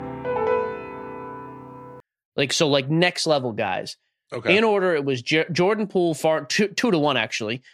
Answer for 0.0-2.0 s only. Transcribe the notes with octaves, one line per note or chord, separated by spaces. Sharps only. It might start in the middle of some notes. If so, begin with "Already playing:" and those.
Already playing: D2 C3 E3 C4
B4
A4
B4